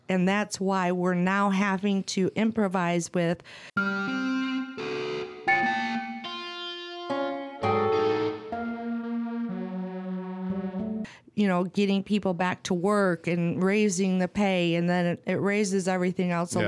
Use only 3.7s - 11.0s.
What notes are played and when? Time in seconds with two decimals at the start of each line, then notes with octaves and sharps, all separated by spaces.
3.77 G3 F6
4.08 C4
4.78 F#4 A4
5.48 F4 C#5 G5 A6 C#7
5.63 A#3 A5
6.25 F4
7.10 C#4
7.63 G#2 F#3 G#4 A4 G5
7.93 A2 D#4
8.52 A#3 F5
9.03 A#3
9.49 F#3
10.50 G3
10.79 A3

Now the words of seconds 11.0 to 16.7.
you know, getting people back to work and raising the pay. And then it, it raises everything else Yeah.